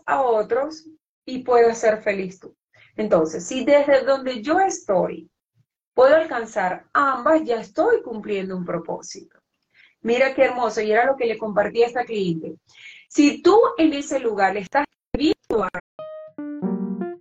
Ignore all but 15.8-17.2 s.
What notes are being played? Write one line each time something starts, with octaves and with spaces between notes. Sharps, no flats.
D#5
D4
F#3 G3 A#3
F4